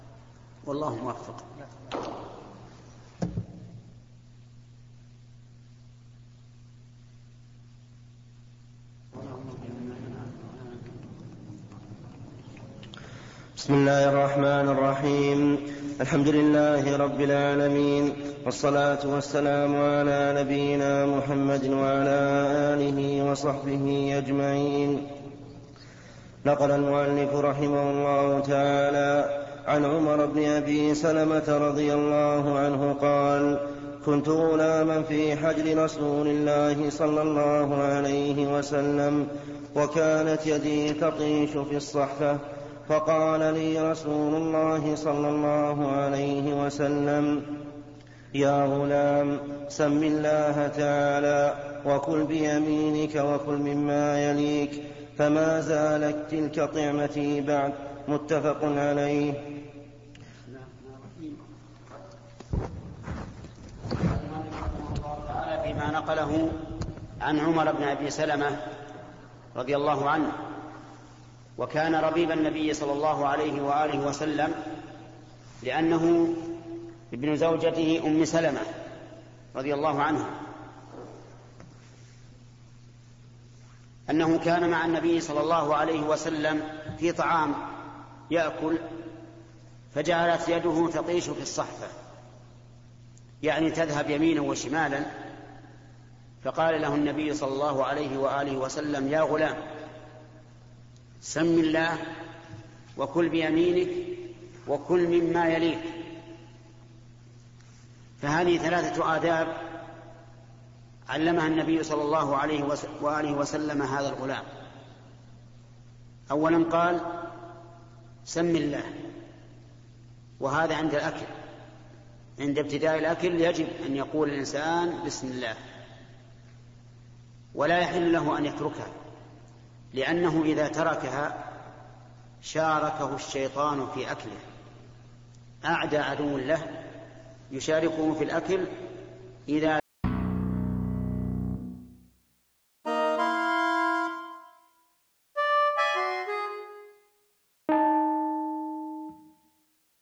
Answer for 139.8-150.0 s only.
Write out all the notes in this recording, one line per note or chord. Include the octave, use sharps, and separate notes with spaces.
B1 F#2
A#3 D#4 D#5 A#5
E4 F5 C6
D5
D5 E5 G#5
F#4 C6
G#4
D#4 A5